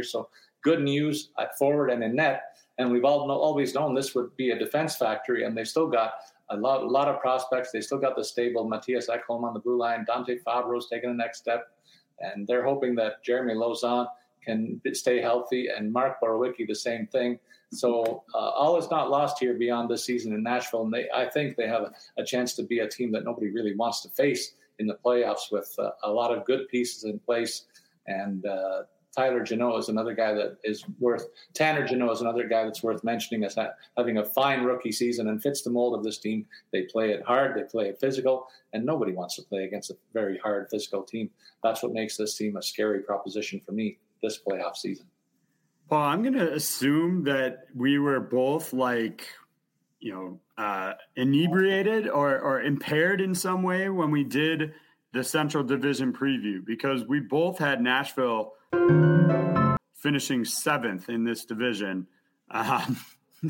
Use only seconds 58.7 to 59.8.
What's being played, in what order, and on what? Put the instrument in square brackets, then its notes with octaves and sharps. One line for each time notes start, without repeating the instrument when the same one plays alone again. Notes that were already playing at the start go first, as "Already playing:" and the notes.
[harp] F4 G4 C5
D#3 C#4 G6
F#6
F3
F#4 G4 A4 C5 E5
F#1 A3 C6 E6 A6